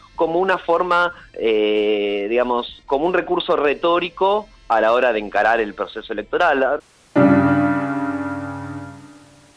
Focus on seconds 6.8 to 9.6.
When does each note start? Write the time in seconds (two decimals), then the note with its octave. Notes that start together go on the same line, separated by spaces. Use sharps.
7.16 G2 C#3 G3 D4